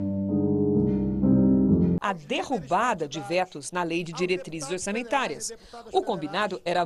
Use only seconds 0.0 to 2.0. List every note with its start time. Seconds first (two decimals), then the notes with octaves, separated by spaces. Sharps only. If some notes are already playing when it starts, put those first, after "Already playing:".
Already playing: G2
0.29 D3 G#3 D#4
0.75 C2
1.22 C3 G3 C4 D#4
1.69 F2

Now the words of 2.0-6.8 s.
a derrubada de vetos na lei de diretrizes orçamentárias. O combinado era